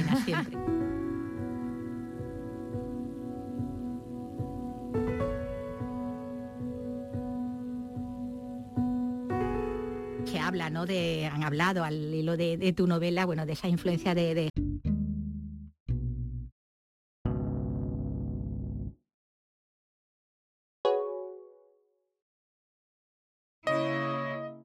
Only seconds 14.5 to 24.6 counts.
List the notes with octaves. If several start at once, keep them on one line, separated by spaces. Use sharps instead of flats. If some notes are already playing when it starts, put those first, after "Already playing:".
F#1 C2 D4
D#2 D#3 G3 G#3
A#1 B2
G#1 C#2 B2
F#4 G#4 B4 C#5
C#3 A#3 E4 C#5 D#5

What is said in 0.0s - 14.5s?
heroína siempre. habla ¿no? De, han hablado al hilo de, de tu novela, bueno, de esa influencia de, de